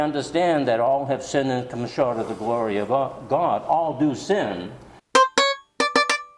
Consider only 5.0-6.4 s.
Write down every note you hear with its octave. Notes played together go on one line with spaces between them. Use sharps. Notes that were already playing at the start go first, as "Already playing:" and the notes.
C5
C#5
D5
D5
D5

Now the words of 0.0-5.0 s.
understand that all have sinned and come short of the glory of God, all do sin,